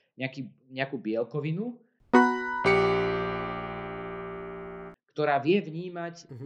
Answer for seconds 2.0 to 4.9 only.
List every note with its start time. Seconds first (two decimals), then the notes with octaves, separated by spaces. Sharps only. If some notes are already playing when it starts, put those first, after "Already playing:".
2.13 B3 F#4 A#5 B5 F#6
2.64 A#1 G4 C#7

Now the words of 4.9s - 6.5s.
ktorá vie vnímať mhm.